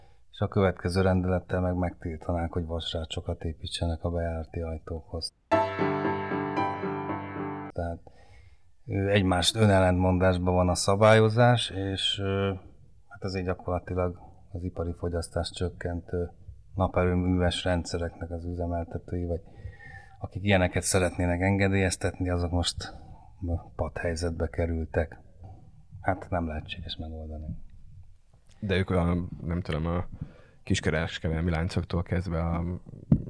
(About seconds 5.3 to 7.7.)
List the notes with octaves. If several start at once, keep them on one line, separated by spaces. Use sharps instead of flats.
G2 E5 A5
D3 G3
G2
D3 G3
G2 G5 B5
D3 G3
G2
D3 G3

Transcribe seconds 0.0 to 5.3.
és a következő rendelettel meg megtiltanák, hogy vasrácsokat építsenek a bejárati ajtókhoz.